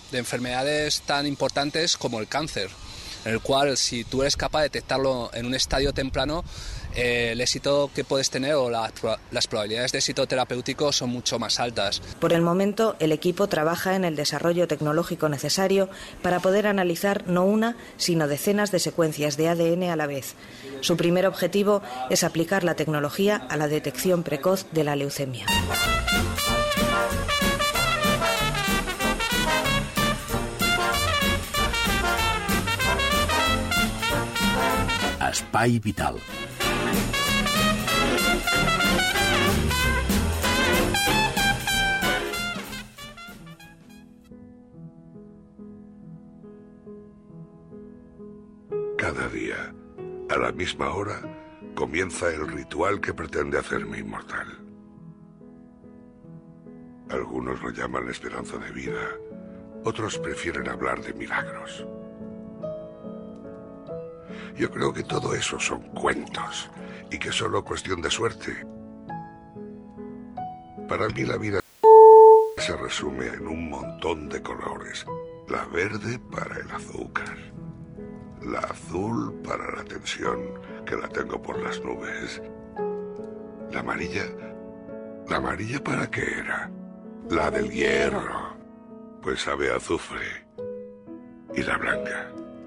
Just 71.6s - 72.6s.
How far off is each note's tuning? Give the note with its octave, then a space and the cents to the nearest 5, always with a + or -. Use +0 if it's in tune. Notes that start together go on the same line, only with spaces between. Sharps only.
A4 +0 A5 +10